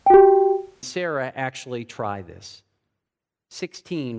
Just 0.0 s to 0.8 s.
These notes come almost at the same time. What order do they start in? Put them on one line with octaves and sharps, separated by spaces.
G5 F#4 G4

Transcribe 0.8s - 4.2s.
Sarah actually try this. 16,